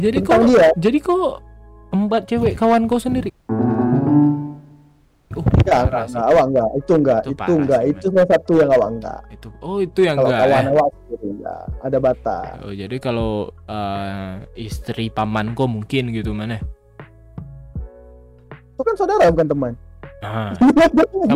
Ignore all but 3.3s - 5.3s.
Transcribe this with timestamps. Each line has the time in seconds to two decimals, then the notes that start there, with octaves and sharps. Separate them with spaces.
3.49 A2
3.59 B2
3.68 A2
3.78 B2
3.92 C#3
4.06 D3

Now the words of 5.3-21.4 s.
Oh, Enggak, enggak, enggak, awak enggak. Itu enggak, Itu itu, enggak. sih, Itu salah satu yang awak enggak. Itu oh itu yang Kalau enggak. kawan ya? awak sendiri enggak. Ada batas. Oh, jadi kalau eh, istri pamanku mungkin gitu mana? Itu kan saudara bukan teman. Ah, Enggak